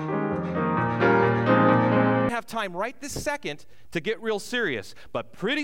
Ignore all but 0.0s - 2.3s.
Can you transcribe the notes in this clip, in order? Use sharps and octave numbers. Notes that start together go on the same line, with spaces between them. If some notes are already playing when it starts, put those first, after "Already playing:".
Already playing: D#3
G#3 C#4 G4
F2
D#3 A#3 D#4
A#2
G3 C#4 F4 A#4
A#2
F3 G#3 C4 D#4
A#2
G#3 C4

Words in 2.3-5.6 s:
have time right this second to get real serious, but pretty